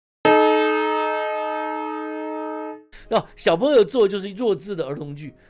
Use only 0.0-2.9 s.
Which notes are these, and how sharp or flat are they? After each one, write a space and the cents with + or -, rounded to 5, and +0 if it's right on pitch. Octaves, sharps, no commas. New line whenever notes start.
D#4 -5 A4 -35